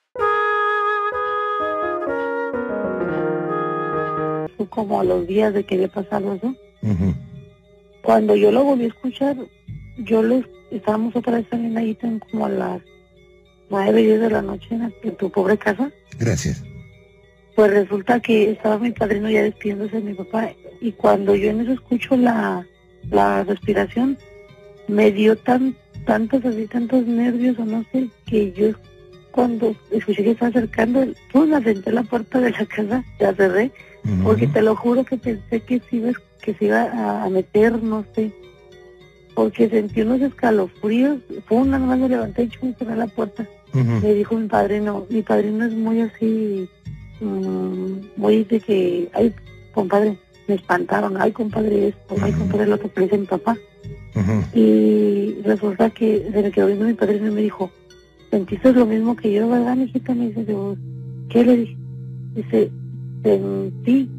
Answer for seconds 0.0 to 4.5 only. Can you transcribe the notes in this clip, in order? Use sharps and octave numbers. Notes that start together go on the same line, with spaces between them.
B4
G#4 A#4
G#4 B4
D#4
F4
G#4
C#4 A#4
B3 A#4
G#3
F#3
F3
D#3
F3
G#4
D#3
D#3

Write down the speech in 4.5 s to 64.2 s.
fue como a los días de que había pasado eso, Ujú. cuando yo lo volví a escuchar, yo lo estábamos otra vez también ahí tan como a las nueve, diez de la noche en tu pobre casa. Gracias. Pues resulta que estaba mi padrino ya despidiéndose de mi papá y cuando yo en eso escucho la, la respiración, me dio tan tantos así, tantos nervios o no sé, que yo cuando escuché que estaba acercando, pues la senté a la puerta de la casa, la cerré, Ujú. porque te lo juro que pensé que se iba, que se iba a, meter, no sé, porque sentí unos escalofríos, fue una nomás me levanté y chum, cerré la puerta. Me dijo mi padrino, mi padrino es muy así, mm, muy de que, ay, compadre, me espantaron, ay, compadre esto, ay, compadre lo que dice mi papá. Y resulta que se me quedó viendo mi padrino y me dijo, ¿sentiste lo mismo que yo, verdad, mijita? Me dice, ¿qué le dije? Dice, sentí